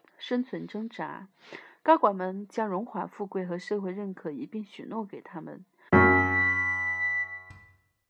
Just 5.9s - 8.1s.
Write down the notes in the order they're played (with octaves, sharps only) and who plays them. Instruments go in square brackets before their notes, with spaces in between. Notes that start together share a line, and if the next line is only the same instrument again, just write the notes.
[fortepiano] F#2 [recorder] B6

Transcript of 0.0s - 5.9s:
生存挣扎。高管们将荣华富贵和社会认可一并许诺给他们，